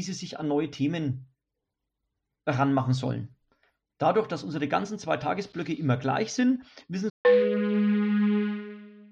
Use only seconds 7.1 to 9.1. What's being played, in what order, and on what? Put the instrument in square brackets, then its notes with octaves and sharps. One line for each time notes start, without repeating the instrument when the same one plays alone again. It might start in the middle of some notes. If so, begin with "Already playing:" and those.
[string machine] G#3 [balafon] B4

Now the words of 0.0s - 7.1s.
sie sich an neue Themen ranmachen sollen. Dadurch, dass unsere ganzen zwei Tagesblöcke immer gleich sind, wissen